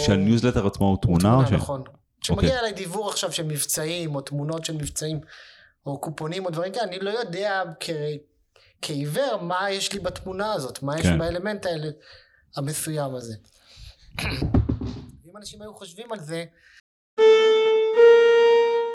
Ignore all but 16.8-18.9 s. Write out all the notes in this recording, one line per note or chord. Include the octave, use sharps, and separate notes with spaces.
A4
A#4